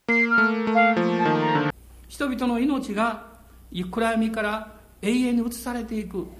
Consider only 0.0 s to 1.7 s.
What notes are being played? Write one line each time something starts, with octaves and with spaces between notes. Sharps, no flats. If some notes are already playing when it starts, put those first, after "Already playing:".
A#3 C7
F6
A3
A3
F5
F3
A5
D#3
A#5
D3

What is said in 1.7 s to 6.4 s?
人々の命が暗闇から永遠に移されていく。